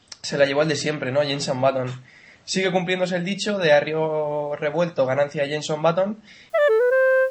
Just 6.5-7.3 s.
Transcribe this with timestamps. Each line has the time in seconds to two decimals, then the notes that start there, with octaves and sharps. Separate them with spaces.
6.54 E5
6.58 D5
6.69 A4
6.80 B4
6.91 C5